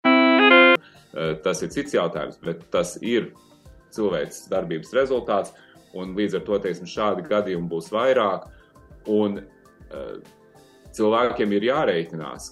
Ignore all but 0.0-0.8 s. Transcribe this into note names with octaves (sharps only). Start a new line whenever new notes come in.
C4 E4
G#4
F4 C5